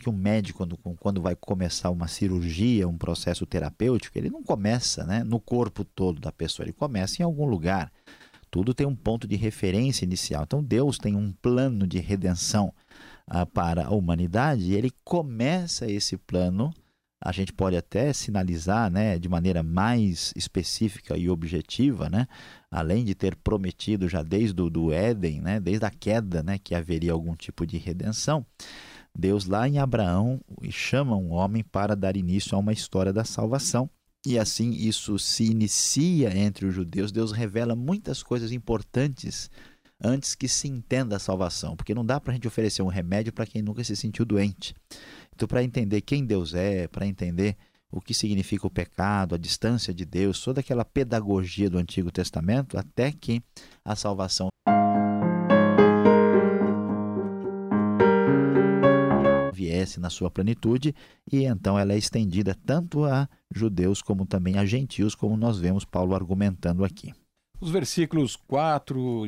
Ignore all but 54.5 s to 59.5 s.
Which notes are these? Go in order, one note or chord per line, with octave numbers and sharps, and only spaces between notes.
G#2 F5
G#2
F3
G#2 C#5
G#2 G#4
G#3 A#4
G3
G#2
G#2
G3
G3
G#2
G3 A#4
C#3
G3
C#3 C#5
C#2
C#5